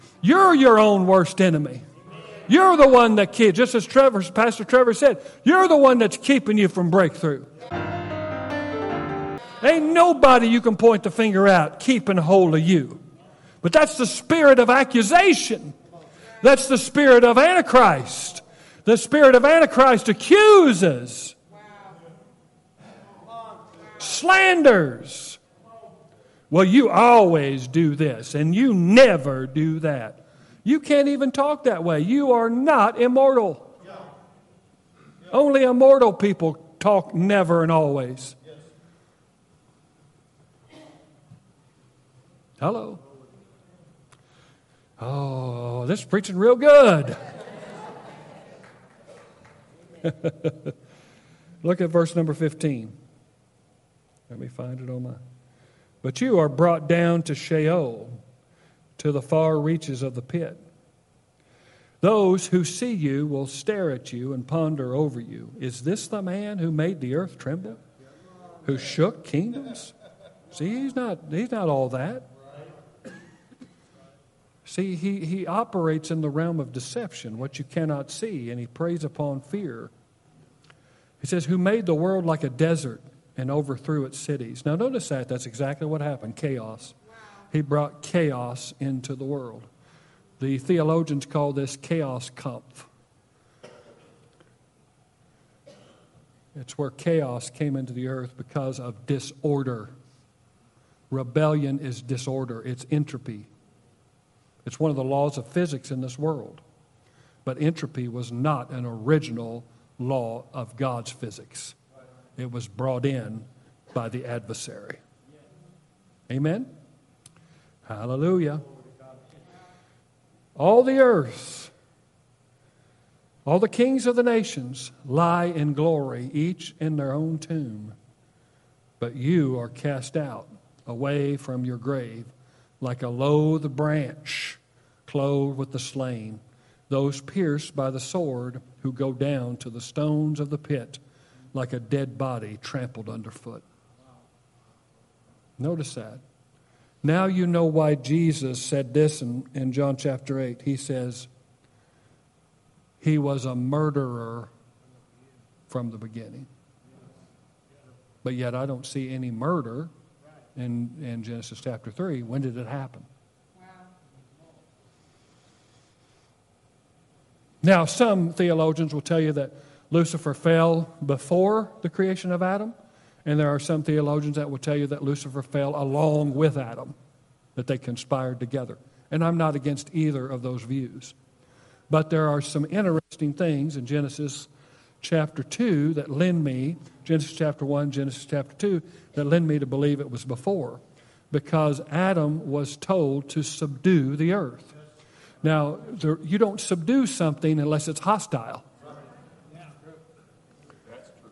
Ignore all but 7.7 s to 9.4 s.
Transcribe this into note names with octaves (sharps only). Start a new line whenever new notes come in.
A1 G2 D#3 F4
F4
D#4
C4
D4
A4
G4
F1 D#2 D3 F4
G4